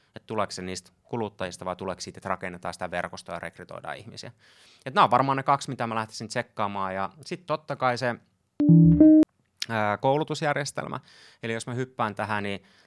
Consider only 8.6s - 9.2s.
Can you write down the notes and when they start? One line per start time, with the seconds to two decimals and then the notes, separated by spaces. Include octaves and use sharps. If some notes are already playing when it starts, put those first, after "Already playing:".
Already playing: D4
8.69 E3
8.84 D2
9.00 D#4